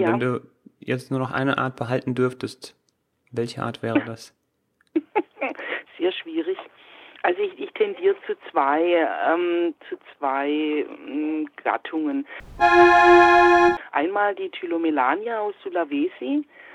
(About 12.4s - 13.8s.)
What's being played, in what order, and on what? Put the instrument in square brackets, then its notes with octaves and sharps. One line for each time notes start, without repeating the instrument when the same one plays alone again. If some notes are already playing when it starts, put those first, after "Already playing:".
[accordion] F4 G#5